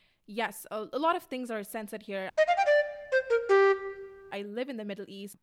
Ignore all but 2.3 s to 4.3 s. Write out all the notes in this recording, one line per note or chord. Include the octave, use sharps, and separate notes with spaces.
D#5
F5
G5
D5
C5
A#4
G4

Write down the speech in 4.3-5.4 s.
I live in the Middle East.